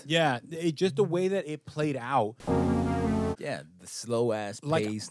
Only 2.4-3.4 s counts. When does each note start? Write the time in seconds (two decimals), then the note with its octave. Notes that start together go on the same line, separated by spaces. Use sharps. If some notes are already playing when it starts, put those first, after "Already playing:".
2.47 F2 C#3 F#3 A#3
2.66 A#3
2.86 A#3
3.04 A3